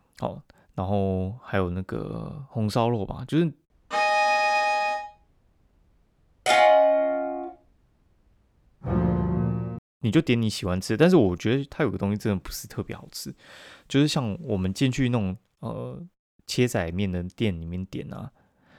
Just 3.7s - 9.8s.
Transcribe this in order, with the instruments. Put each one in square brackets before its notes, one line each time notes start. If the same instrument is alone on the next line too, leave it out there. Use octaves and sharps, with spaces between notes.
[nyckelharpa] D#5 G#5
[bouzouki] C#4 F4 D#5 F#5
[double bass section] D2 G2 A#2 F3
A#2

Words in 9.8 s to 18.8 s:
你就点你喜欢吃，但是我觉得它有个东西真的不是特别好吃，就是像我们进去那种呃切仔面的店里面点啊，